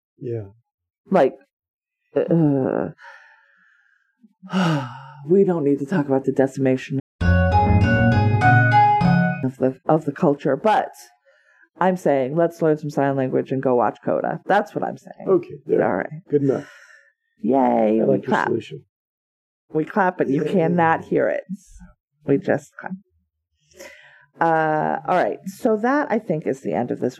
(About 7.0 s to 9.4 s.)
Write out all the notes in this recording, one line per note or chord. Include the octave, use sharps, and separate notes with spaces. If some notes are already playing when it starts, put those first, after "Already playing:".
F2 C#5 F#5
F#2 G#4
F#2
F2 G#2
F#2 A#2 C#5 F#5
F#2 A#2
G#2 B2 G#4
B2
A#2 C#3 D#5 F#5
G#4
C#3 F3 D#5 F#5